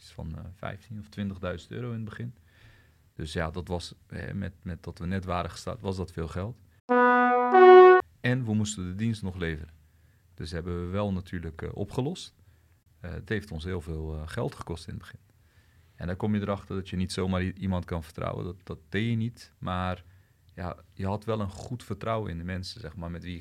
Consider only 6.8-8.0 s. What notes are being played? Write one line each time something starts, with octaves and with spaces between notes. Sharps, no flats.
B3
F#4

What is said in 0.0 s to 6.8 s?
Iets van 15 of 20.000 euro in het begin. Dus ja, dat was, met, met dat we net waren gestart, was dat veel geld.